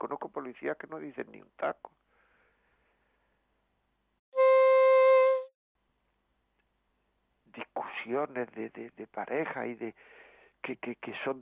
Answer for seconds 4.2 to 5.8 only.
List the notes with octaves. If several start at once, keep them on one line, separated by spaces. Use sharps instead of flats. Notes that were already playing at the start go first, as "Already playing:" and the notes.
C5